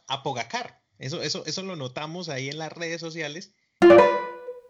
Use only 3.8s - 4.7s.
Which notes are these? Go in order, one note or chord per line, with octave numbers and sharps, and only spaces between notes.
F4
D5
B4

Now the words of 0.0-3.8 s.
a Pogacar. Eso, eso, eso lo notamos ahí en las redes sociales.